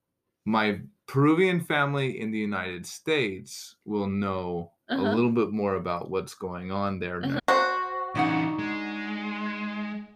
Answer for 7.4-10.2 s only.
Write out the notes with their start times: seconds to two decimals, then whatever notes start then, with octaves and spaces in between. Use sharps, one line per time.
7.48 F#4 C5
8.15 C#3 E3 D4 D#4 F#5
8.59 G#3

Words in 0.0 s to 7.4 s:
my Peruvian family in the United States will know Uh-huh. a little bit more about what's going on there Uh-huh.